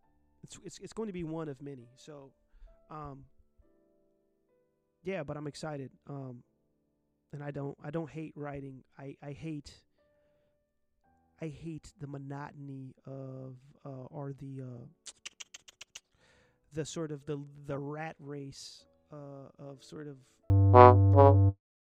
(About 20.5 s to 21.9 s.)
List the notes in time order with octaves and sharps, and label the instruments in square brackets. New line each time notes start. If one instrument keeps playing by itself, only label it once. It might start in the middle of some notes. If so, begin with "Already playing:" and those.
Already playing: [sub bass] G2
[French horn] B2
C#3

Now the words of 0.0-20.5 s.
it's it's it's going to be one of many. So um, yeah, but I'm excited. Um, and I don't I don't hate writing. I I hate I hate the monotony of uh, or the uh, the sort of the the rat race uh, of sort of